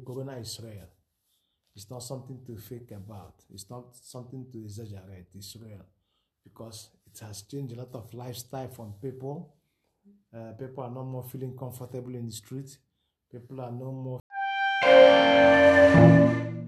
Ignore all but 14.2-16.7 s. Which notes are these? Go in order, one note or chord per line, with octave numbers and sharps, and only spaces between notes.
G5
C#4 A#4 C5 D5 F5
A#2 E3